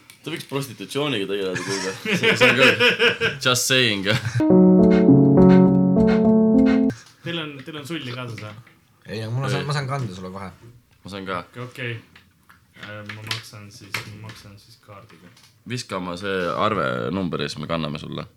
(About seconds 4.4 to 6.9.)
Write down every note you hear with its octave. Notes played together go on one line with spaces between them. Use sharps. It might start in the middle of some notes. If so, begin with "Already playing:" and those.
Already playing: D#4
F#3
A3
C#3
F#3
F#3
A3
A3
C4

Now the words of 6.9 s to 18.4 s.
Teil on, teil on sulli kaasas või? ei, aga mul on, ma saan kanda sulle kohe. ma saan ka. okei okay., ma maksan siis, ma maksan siis kaardiga. viska oma see arvenumber ja siis me kanname sulle.